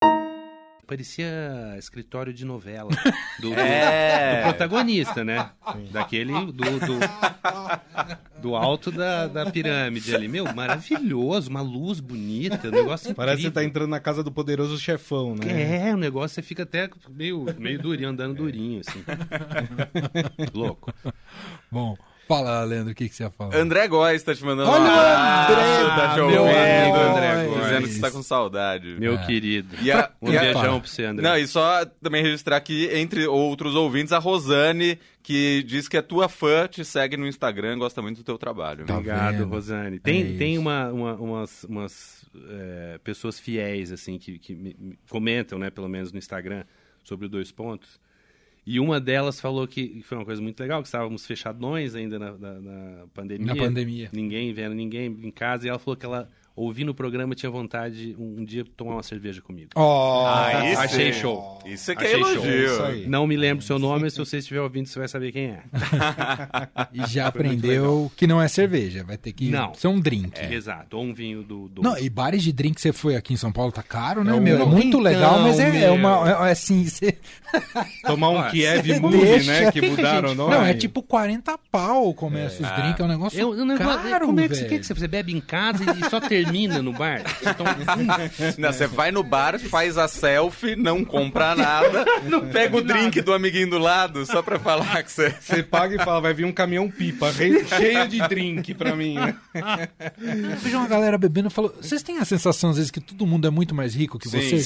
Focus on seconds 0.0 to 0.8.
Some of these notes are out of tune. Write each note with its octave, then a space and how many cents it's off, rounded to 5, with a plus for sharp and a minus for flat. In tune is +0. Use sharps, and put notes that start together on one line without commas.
D#4 +35 A#5 +0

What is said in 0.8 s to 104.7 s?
Parecia escritório de novela. Do, do- É. do protagonista, né? Daquele. Do, do, do alto da, da pirâmide ali. Meu, maravilhoso, uma luz bonita, um negócio Parece que você tá entrando na casa do poderoso chefão, né? É, o negócio você fica até meio, meio durinho, andando durinho, assim. Louco. Bom, fala, Leandro, o que, que você ia falar? André Góes tá te mandando Olha um o abraço, André, tá te meu ouvindo, amigo André Góes. Dizendo que você tá com saudade. Meu É. querido. E a- Um e a- beijão pra você, André. Não, e só também registrar aqui, entre outros ouvintes, a Rosane, que diz que é tua fã, te segue no Instagram, gosta muito do teu trabalho. Tá Obrigado, vendo? Rosane. É Tem, isso. tem uma, uma- umas, umas é, pessoas fiéis, assim, que, que me- me comentam, né, pelo menos no Instagram, sobre o Dois Pontos. E uma delas falou que foi uma coisa muito legal, que estávamos fechadões ainda na, na- na pandemia. Na pandemia. Ninguém vendo ninguém em casa. E ela falou que ela, ouvindo o programa, tinha vontade um, um dia tomar uma cerveja comigo. Ó, Aí achei sim. show. Isso é que é Achei show. elogio. Isso aí. Não me lembro o seu nome, mas se você estiver ouvindo, você vai saber quem é. e já aprendeu que não é cerveja, vai ter que Não. ser um drink. Exato. Ou um vinho do... do... Não, e bares de drink que você foi aqui em São Paulo tá caro, né, É um- meu? É muito Então, legal, mas é, é uma. É, assim, você, Tomar um Kiev deixa- né? Que mudaram o nome. Não, é tipo 40 pau começa os drinks, é um negócio Eu, eu caro, como é que, que, você bebe em casa e só termina no bar? Você toma- Não, você vai no bar, faz a selfie, não compra nada, pega o drink do amiguinho do lado, só pra falar que você... Você paga e fala, vai vir um caminhão pipa cheio de drink pra mim. Eu vejo uma galera bebendo e falo, vocês têm a sensação às vezes que todo mundo é muito mais rico que Sim. vocês?